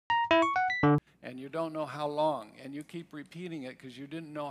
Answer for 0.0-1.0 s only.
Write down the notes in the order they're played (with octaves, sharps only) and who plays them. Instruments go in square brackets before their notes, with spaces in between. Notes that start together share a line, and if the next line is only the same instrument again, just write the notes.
[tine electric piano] A#5
E4
C#6
F#5
B6
D3